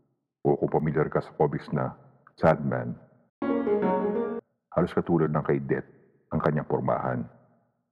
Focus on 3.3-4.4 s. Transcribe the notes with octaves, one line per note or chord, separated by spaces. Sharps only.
C#4
A#3
G#3
F#3
G#3
A#3